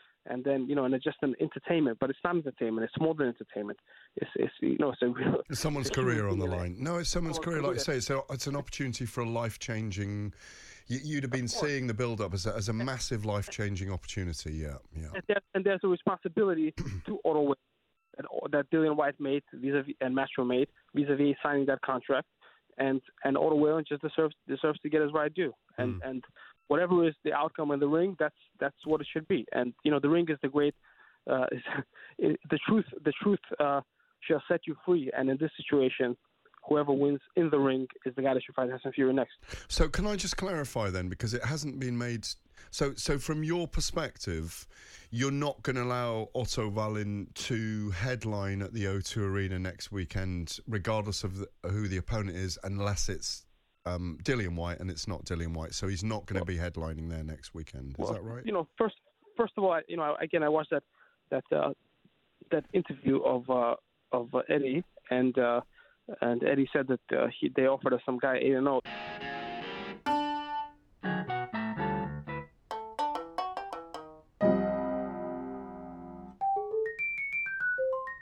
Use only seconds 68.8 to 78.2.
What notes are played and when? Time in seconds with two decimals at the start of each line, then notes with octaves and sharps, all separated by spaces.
68.86 A#2 G#3
69.07 E3 G#4
69.21 A#2 E3 C#4 G#4
69.44 A#3 F#4 G#4
69.61 E2 E3 G3 C#4 A#4
69.78 G#3 E4
70.06 D4
71.03 D3 D#3 F#3 D#4 F4 G#4
71.27 B2 F#4 F#5
71.53 A2 A3 E5 A#5
71.76 D2 E3 G3 C#4 F4 A4
72.03 D2
72.27 D2 E4 B4
72.71 A3
72.99 D4
73.15 E3
73.38 F#4
73.57 G4
73.73 E3
73.94 D#3
74.41 C2 F3 G3 D#5
76.41 G5
76.56 G#4
76.71 A4
76.86 A#6
76.99 D7
77.18 C#7
77.33 D7
77.46 G6
77.60 F#6
77.78 C5
77.93 C6
78.07 A#6